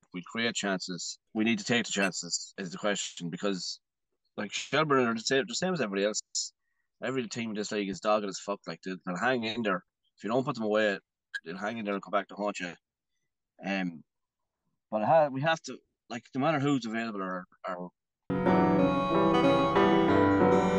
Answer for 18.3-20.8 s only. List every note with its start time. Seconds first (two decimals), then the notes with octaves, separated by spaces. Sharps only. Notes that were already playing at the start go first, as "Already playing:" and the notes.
Already playing: C#3 F#3 B3
18.46 E3 F#3 B3 D4
18.78 C#3 C#4
19.10 E3 G3
19.34 B3
19.43 C#3 C#4
19.75 E3 G3 B3
20.08 G2 A3
20.29 G3
20.40 D3 F#3 B3
20.51 G3